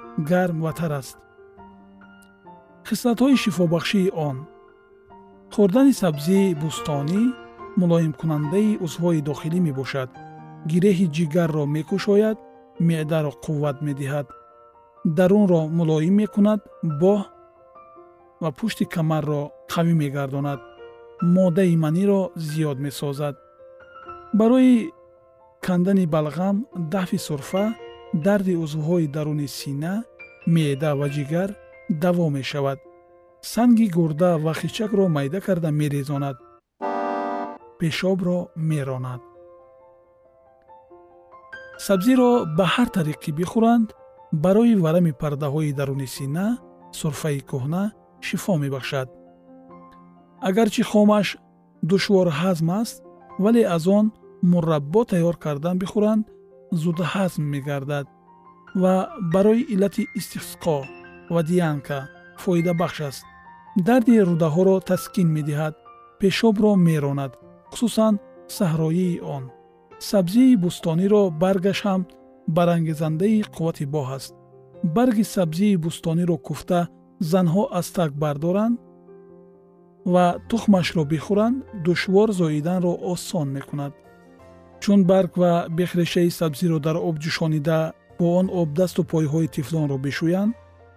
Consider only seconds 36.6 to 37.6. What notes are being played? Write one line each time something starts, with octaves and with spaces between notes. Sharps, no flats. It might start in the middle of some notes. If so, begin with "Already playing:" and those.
G3 A#3 B3 D4 G4